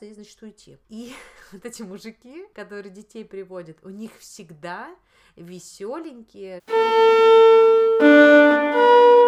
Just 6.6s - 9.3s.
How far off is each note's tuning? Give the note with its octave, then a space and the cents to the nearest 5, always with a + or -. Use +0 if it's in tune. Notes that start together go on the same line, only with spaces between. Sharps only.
A4 +40
D4 +5
B4 -40